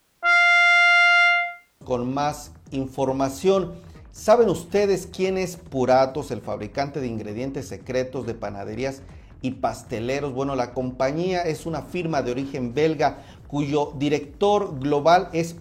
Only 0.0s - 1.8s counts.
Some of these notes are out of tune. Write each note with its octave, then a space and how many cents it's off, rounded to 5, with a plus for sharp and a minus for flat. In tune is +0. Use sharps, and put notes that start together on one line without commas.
F5 +0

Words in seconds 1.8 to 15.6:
con más información. ¿Saben ustedes quién es Puratos, el fabricante de ingredientes secretos de panaderías y pasteleros? Bueno, la compañía es una firma de origen belga cuyo director global es